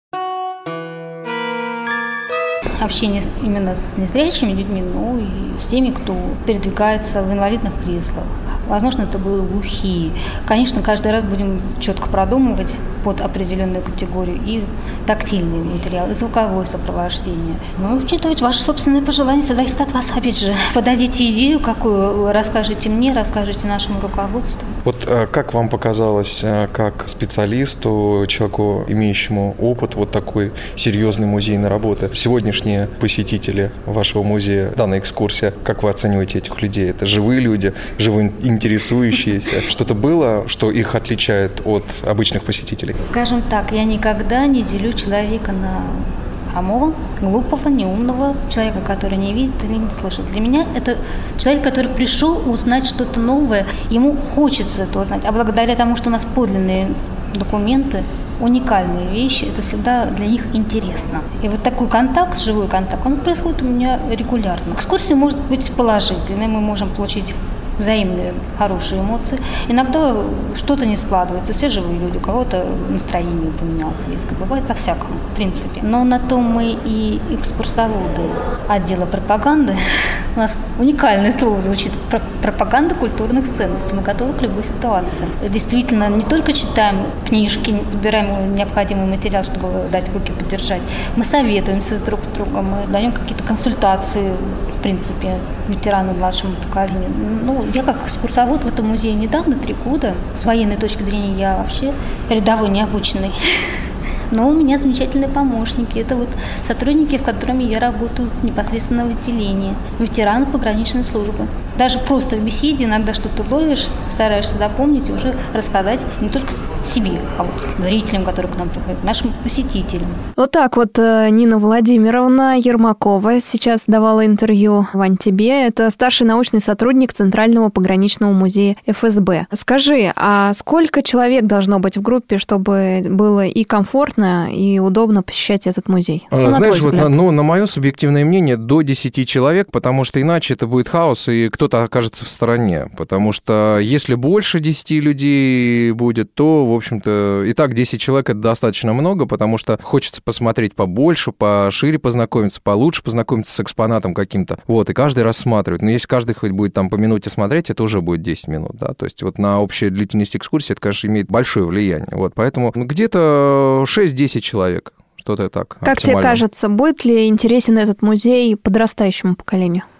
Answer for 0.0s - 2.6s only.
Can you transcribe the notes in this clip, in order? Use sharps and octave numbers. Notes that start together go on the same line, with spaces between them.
F#4
E3
A#3 B4
D6 G#6 A6
B4 E5 D#6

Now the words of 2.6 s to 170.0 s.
общение именно с незрячими людьми, но и с теми, кто передвигается в инвалидных креслах. Возможно, это будут глухие. Конечно, каждый раз будем четко продумывать под определенную категорию и тактильный материал, и звуковое сопровождение. Ну, учитывать ваши собственные пожелания, зависит от вас. Опять же, подадите идею, какую расскажите мне, расскажите нашему руководству. Вот э, как вам показалось, э, как специалисту, человеку, имеющему опыт вот такой серьезной музейной работы, сегодняшние посетители вашего музея, данная экскурсия, как вы оцениваете этих людей? Это живые люди, живые интересующиеся? Что-то было, что их отличает от обычных посетителей? Скажем так, я никогда не делю человека на хромого, глупого, неумного человека, который не видит или не слышит. Для меня это человек, который пришел узнать что-то новое, ему хочется это узнать. А благодаря тому, что у нас подлинные документы, уникальные вещи, это всегда для них интересно. И вот такой контакт, живой контакт, он происходит у меня регулярно. Экскурсия может быть положительной, мы можем получить взаимные хорошие эмоции. Иногда что-то не складывается, все живые люди, у кого-то настроение поменялось резко, бывает по-всякому, в принципе. Но на то мы и экскурсоводы отдела пропаганды. У нас уникальное слово звучит пропаганда культурных ценностей. Мы готовы к любой ситуации. Действительно, не только читаем книжки, подбираем необходимый материал, чтобы дать в руки поддержать. Мы советуемся друг с другом, мы даем какие-то консультации, в принципе, ветеранам младшему поколению. Ну, я как экскурсовод в этом музее недавно, три года. С военной точки зрения я вообще рядовой необученный. Но у меня замечательные помощники. Это вот сотрудники, с которыми я работаю непосредственно в отделении. Ветераны пограничной службы. Даже просто в беседе иногда что-то ловишь, стараешься запомнить и уже рассказать не только себе, а вот зрителям, которые к нам приходят, нашим посетителям. Вот так вот э, Нина Владимировна Ермакова сейчас давала интервью в Антибе. Это старший научный сотрудник Центрального пограничного музея ФСБ. Скажи, а сколько человек должно быть в группе, чтобы было и комфортно, и удобно посещать этот музей? А, ну, знаешь, вот на, ну, на мое субъективное мнение, до 10 человек, потому что иначе это будет хаос, и кто-то окажется в стороне. Потому что если больше 10 людей будет, то, в общем-то, и так 10 человек это достаточно много, потому что хочется посмотреть побольше, пошире познакомиться, получше познакомиться с экспонатом каким-то. Вот, и каждый рассматривает. Но если каждый хоть будет там по минуте смотреть, это уже будет 10 минут, да. То есть вот на общую длительность экскурсии это, конечно, имеет большое влияние. Вот, поэтому ну, где-то 6-10 человек что-то так. Как тебе кажется, будет ли интересен этот музей подрастающему поколению?